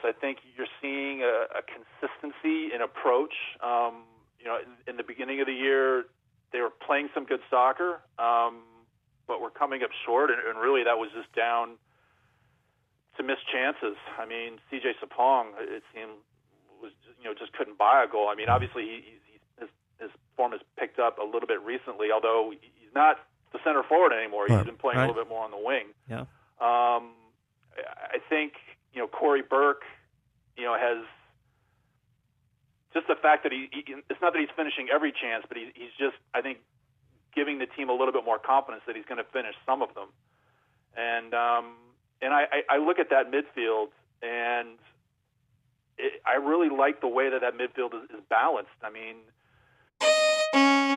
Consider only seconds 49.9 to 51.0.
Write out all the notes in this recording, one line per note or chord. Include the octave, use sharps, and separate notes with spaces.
D#5
C#4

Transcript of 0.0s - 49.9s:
I think you're seeing a, a consistency in approach. Um, you know, in, in the beginning of the year, they were playing some good soccer, um, but were coming up short, and, and really that was just down to missed chances. I mean, C.J. Sapong, it seemed, was you know just couldn't buy a goal. I mean, obviously he, he, his form has picked up a little bit recently, although he's not the center forward anymore. He's Right. been playing Right. a little bit more on the wing. Yeah. Um, I think you know Corey Burke, you know, has just the fact that he, he it's not that he's finishing every chance, but he, he's just I think giving the team a little bit more confidence that he's going to finish some of them. And um, and I, I, I look at that midfield and it, I really like the way that that midfield is, is balanced. I mean,